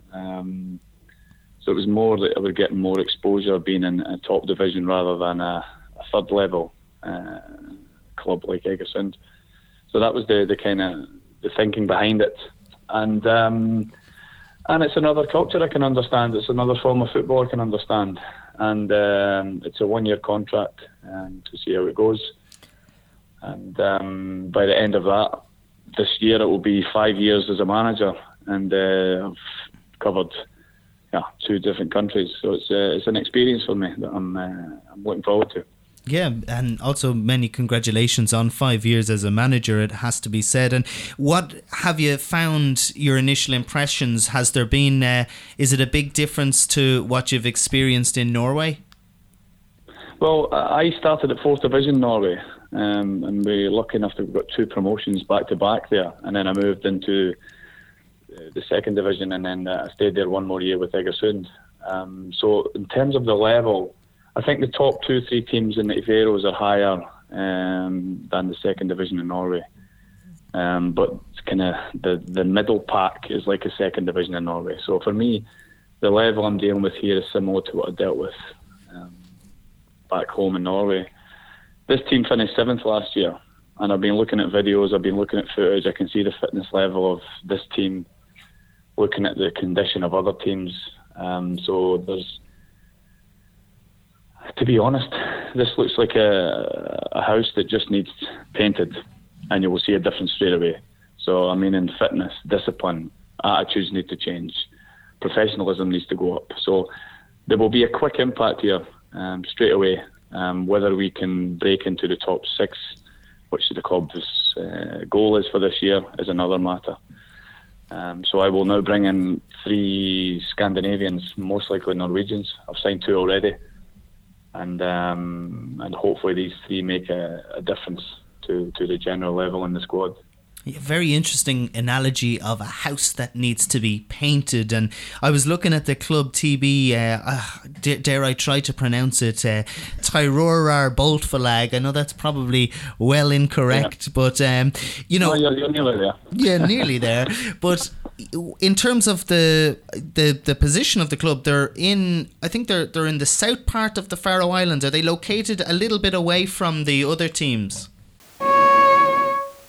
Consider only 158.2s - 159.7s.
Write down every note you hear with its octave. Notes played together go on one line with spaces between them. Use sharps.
C#5